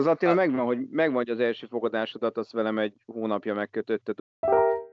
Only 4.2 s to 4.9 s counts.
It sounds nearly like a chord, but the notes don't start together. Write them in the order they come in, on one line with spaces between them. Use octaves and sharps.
E5 G4 A#4 A#5